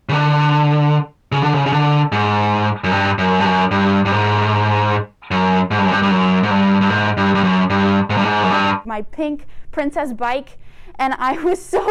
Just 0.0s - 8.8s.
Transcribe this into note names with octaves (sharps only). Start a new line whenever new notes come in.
C#3
D3
C#3
D3
C#3
C#3
D3
G#2
F#2
G2
F#2
G2
F#2
G2
G2
G#2
F#2
G#2
G2
F#2
G2
G2
F#2
G#2
G2
G2
G#2
G2
G2
F#2
G2
G#2
G2
G#2
F#2
G2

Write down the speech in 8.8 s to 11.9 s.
my pink princess bike, and I was so